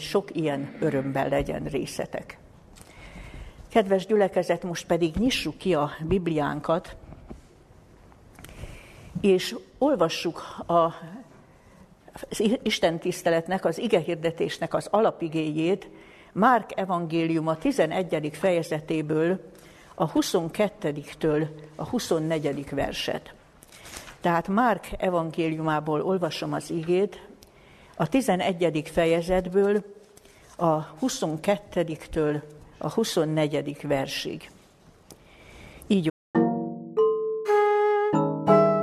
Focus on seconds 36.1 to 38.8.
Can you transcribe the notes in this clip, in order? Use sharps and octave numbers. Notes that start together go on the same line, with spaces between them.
E3 F#3 A#3 E4
A4 C6
G#4
D#3 G#3 C#4 D#4 B5 E6
D#3 G3 G#4 E5 G#5 C6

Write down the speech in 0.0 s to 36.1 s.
sok ilyen örömben legyen részetek. Kedves gyülekezet, most pedig nyissuk ki a Bibliánkat, és olvassuk a, az Isten tiszteletnek, az igehirdetésnek az alapigéjét, Márk evangéliuma 11. fejezetéből, a 22-től a 24. verset. Tehát Márk evangéliumából olvasom az igét, a 11. fejezetből a 22-től a 24. versig. Így